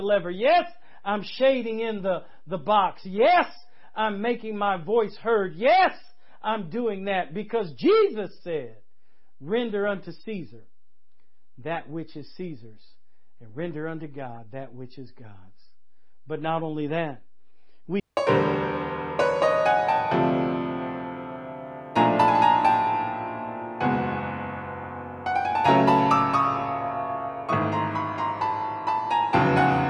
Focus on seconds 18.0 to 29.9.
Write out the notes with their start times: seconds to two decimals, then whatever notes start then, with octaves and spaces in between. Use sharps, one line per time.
18.17 C#5
18.27 E1 D2 D3 G3 A#4 C5
19.19 B4 C#5
19.42 C#5 D#5
19.66 F#5 G#5
19.88 G5 A5
20.11 D2 C3 F3 A3 D4
21.96 B1 A#2 F3 A3 D4 G#5 A#5
22.19 A5 B5
22.28 G#5
22.35 A5
22.42 G#5 A#5
22.65 G5 A5
23.80 F#1 E2 B2 G#3 F#5 G#5
25.26 F#5
25.35 G5
25.45 G#5
25.55 A5
25.64 C#2 C#3 F#3 A3 C#4 G#5 A#5
25.87 A5 B5
26.11 D6 E6
26.33 C#6 D#6
27.49 G#1 G#2 E3 A3 C#6 D#6
27.72 A#5 C6
27.95 B5 C#6
28.18 A#5 C6
28.41 A5 B5
28.87 A5 B5
29.11 G#5 A#5
29.33 F1 E2 C#3 F#3 B3 G5 A5
29.56 F#5 G#5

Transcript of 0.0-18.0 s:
lever. Yes, I'm shading in the, the box. Yes, I'm making my voice heard. Yes, I'm doing that because Jesus said, render unto Caesar that which is Caesar's and render unto God that which is God's. But not only that, we